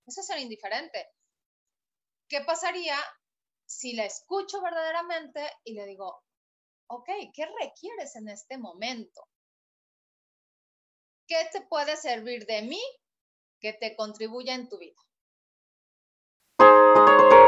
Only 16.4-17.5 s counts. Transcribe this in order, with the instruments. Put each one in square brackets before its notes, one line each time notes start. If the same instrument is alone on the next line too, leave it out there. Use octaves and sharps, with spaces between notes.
[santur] D#4 G#4 C5
G#3 D#5
C#5
C5
G#3 A#4 C#5